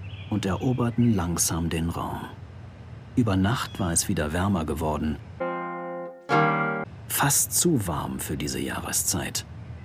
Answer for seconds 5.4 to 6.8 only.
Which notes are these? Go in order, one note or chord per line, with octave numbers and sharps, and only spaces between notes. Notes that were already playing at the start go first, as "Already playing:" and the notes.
Already playing: F3 G#3 C4
D#3 G3 A#3 C#4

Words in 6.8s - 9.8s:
fast zu warm für diese Jahreszeit.